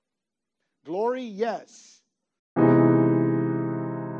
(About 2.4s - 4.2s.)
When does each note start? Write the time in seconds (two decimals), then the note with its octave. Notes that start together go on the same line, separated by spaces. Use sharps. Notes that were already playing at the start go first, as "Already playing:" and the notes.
2.56 C3 E3 G#3 B3 D#4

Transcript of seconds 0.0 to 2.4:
Glory, yes